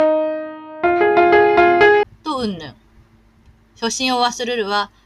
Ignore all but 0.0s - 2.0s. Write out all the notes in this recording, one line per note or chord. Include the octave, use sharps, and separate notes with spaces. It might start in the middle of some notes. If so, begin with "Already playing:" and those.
Already playing: D#4
F4
G#4
F4
G#4
F4
G#4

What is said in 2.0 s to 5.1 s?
とうんぬん。初心を忘るるは、